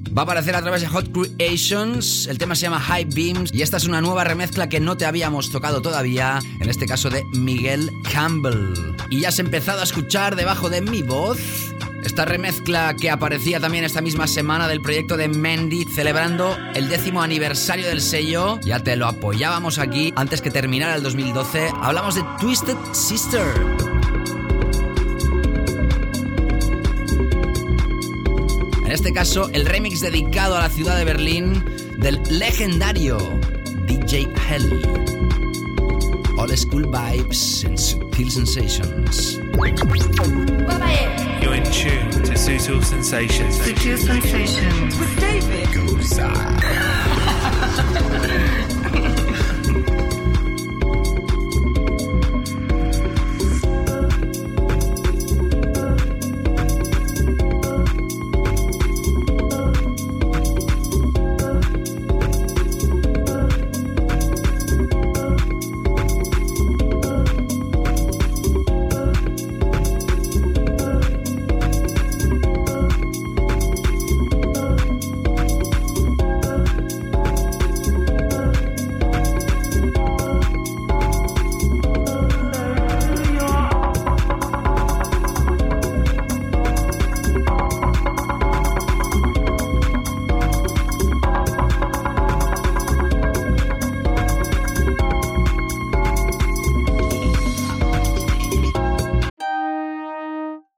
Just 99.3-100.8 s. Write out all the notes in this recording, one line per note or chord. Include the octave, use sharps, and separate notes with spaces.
D#4 G5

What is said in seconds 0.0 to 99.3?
va a aparecer a través de Hot Creations. El tema se llama High Beams y esta es una nueva remezcla que no te habíamos tocado todavía, en este caso de Miguel Campbell. Y ya has empezado a escuchar debajo de mi voz esta remezcla que aparecía también esta misma semana del proyecto de Mendy celebrando el décimo aniversario del sello. Ya te lo apoyábamos aquí antes que terminara el 2012. Hablamos de Twisted Sister. Este caso, el remix dedicado a la ciudad de Berlín del legendario DJ Hell. All School Vibes and Subtle Sensations. You're in tune to Sutil Sensations. Sutil Sensations with David La